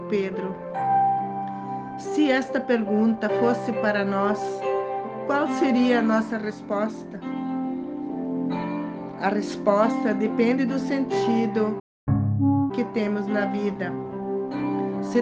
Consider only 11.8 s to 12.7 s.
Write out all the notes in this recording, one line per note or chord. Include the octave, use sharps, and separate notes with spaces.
G#2 C#3
C#4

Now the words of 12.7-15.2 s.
que temos na vida. Se